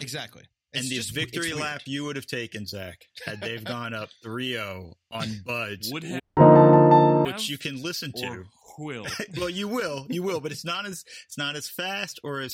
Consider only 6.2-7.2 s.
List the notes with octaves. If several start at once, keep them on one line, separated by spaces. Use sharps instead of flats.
D3 F3 A#3 D#4 A#5
A5
A5
A5